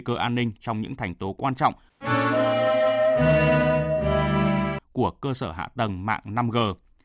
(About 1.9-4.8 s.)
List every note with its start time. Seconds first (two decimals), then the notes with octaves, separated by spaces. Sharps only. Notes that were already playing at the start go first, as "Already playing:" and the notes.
2.03 A#2 C#4 D4 A4
2.32 C4 D#5
3.16 D2 D#3 B3
4.01 D2 G3 E4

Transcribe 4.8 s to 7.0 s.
của cơ sở hạ tầng mạng 5G.